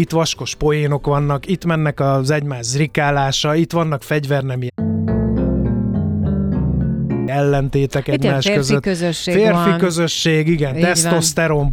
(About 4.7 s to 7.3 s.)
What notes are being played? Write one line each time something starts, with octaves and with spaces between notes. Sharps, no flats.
G2 E3 A3
C2 A#2 F3 A3
C2 C3 F3 G#3 C4
A#2 G3 A#3
F#2 D#3 G#3
D#2 D3 G3
C#2 C3 D#3 F#3 B3
C#3 F3 A3
B2 G#3 C#4 F4